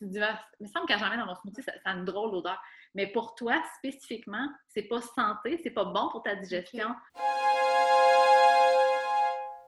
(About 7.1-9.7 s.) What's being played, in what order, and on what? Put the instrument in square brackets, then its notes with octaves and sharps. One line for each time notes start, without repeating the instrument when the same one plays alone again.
[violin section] C5 F5 G#5